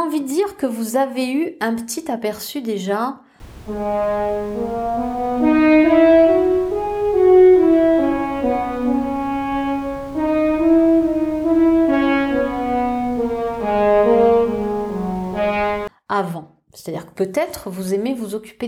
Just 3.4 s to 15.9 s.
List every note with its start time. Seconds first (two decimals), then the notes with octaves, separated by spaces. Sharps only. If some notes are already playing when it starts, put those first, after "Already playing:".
3.67 G#3
4.54 A#3
4.97 B3
5.40 D#4
5.84 E4
6.27 F#4
6.70 G#4
7.12 F#4
7.56 E4
7.99 C#4
8.42 B3
8.86 C#4
10.15 D#4
10.58 E4
11.01 D#4
11.45 E4
11.87 C#4
12.31 B3
13.17 A#3
13.60 G#3
14.04 A#3
14.46 G#3
14.89 F#3
15.32 G#3